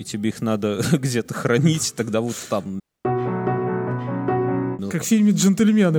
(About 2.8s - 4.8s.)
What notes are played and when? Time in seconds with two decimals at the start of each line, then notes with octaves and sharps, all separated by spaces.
3.05 B2 F#4
3.25 F#3 A3
3.47 B2 F#4
3.67 F#3 A3
3.87 B2
4.07 F#3 C#4
4.28 B2 F#4
4.48 F#3 C#4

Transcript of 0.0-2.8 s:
тебе их надо где-то хранить, тогда вот там.